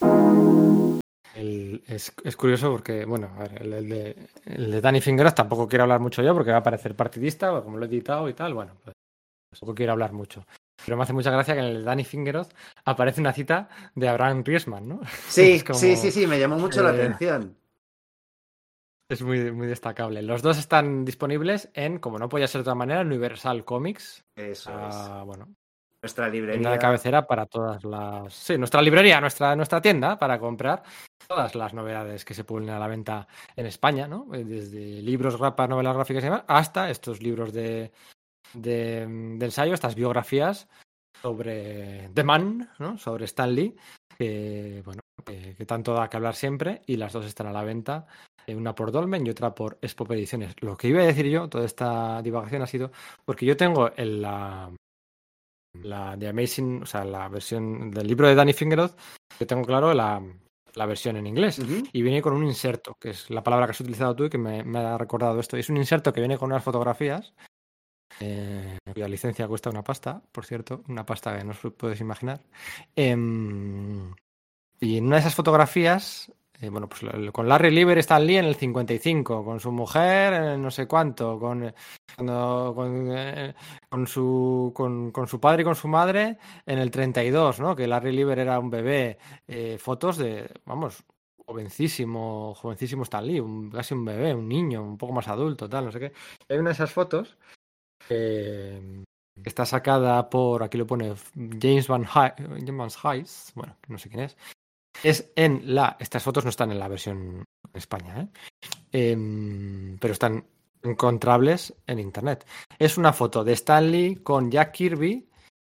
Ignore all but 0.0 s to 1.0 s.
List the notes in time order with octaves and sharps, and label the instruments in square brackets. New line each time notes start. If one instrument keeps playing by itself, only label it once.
[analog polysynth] E3 G#3 B3 D#4 F4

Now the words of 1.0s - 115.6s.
el- es, es curioso porque, bueno, a ver, el, el de, el de Danny Fingeroth tampoco quiero hablar mucho yo porque va a parecer partidista, como lo he editado y tal, bueno, pues tampoco quiero hablar mucho. Pero me hace mucha gracia que en el de Danny Fingeroth aparece una cita de Abraham Riesman, ¿no? Sí, Es como- sí, sí, sí, me llamó mucho la eh, atención. Es muy, muy destacable. Los dos están disponibles en, como no podía ser de otra manera, en Universal Comics. Eso ah, bueno, es. Nuestra tienda librería. de cabecera para todas las. Sí, nuestra librería, nuestra, nuestra tienda para comprar todas las novedades que se publican a la venta en España, ¿no? Eh, Desde libros, grapas, novelas gráficas y demás, hasta estos libros de, de, de ensayo, estas biografías sobre The Man, ¿no? Sobre Stan Lee, que, bueno, que, que tanto da que hablar siempre, y las dos están a la venta, eh, una por Dolmen y otra por Spop Ediciones. Lo que iba a decir yo, toda esta divagación ha sido porque yo tengo en la la de Amazing, o sea, la versión del libro de Danny Fingeroth, yo tengo claro la, la versión en inglés. Y viene con un inserto, que es la palabra que has utilizado tú y que me, me ha recordado esto. Es un inserto que viene con unas fotografías, eh, cuya licencia cuesta una pasta, por cierto, una pasta que no os puedes imaginar. Em, y en una de esas fotografías, eh, bueno, pues con Larry Lieber Stan Lee en el 55, con su mujer en no sé cuánto, con, eh, eh, con su, con, su padre y con su madre en el 32, ¿no? Que Larry Lieber era un bebé. fotos de, vamos, jovencísimo, jovencísimo Stan Lee, casi un bebé, un niño, un poco más adulto, tal, no sé qué. Hay una de esas fotos que está sacada por, aquí lo pone James Van, Hy- James Van bueno, no sé quién es. Es en la, estas fotos no están en la versión en España, ¿eh? Em, pero están encontrables en internet. Es una foto de Stan Lee con Jack Kirby